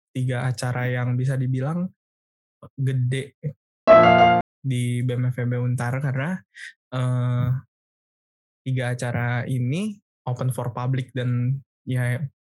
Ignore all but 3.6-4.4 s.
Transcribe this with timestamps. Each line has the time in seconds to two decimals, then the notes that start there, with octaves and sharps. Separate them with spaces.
3.87 A#2 F3 E5
4.03 F5
4.18 F5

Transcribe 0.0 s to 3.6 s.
tiga acara yang bisa dibilang gede